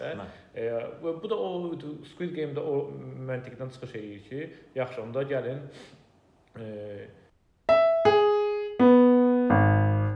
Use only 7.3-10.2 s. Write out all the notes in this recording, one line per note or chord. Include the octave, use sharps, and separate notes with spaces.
E5
G#4
B3
G#1